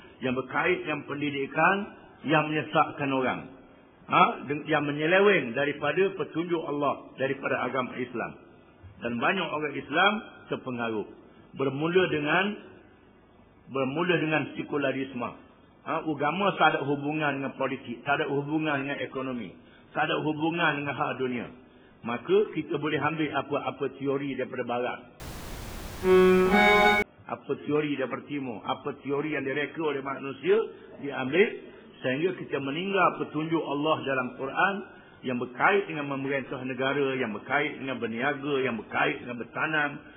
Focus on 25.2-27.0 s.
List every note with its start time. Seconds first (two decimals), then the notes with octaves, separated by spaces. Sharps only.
26.03 F#3
26.48 G#3 F#5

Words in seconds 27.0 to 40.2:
apa teori daripada timur apa teori yang direka oleh manusia diambil sehingga kita meninggal petunjuk Allah dalam Quran yang berkait dengan memerintah negara, yang berkait dengan berniaga, yang berkait dengan bertanam,